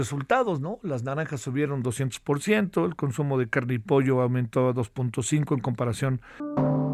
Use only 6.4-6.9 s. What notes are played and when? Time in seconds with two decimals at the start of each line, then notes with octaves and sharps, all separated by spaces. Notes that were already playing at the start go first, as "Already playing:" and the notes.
Already playing: D4
6.57 D3 G3 C4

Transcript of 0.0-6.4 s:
resultados, ¿no? Las naranjas subieron 200%, el consumo de carne y pollo aumentó a 2.5 en comparación